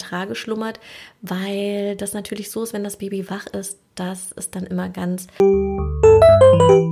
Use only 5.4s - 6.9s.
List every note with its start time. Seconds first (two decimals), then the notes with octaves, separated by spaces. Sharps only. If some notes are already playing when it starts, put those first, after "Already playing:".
Already playing: G3 G4
5.53 D2
5.78 D2
6.03 G2 A4
6.22 E5
6.29 G2
6.41 C5
6.53 E3
6.60 B4
6.69 G4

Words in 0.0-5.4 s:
Trage schlummert, weil das natürlich so ist, wenn das Baby wach ist, dass es dann immer ganz